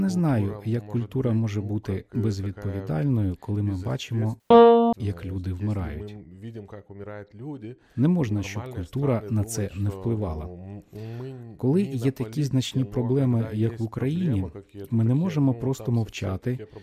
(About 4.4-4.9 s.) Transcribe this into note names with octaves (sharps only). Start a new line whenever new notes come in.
A#3